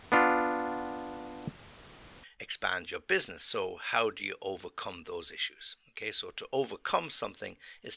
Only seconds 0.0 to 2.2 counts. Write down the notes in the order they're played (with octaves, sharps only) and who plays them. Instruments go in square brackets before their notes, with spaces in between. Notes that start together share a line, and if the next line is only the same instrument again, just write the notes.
[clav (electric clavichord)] B3 D4 F4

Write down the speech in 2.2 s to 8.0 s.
expand your business. So, how do you overcome those issues? Okay, so to overcome something is